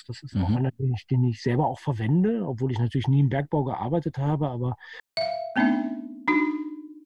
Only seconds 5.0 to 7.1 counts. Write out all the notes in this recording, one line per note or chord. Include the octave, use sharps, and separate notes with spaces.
E5 F5
A3 B3 C4 D4 D#4 E5
D4 D#4 F#4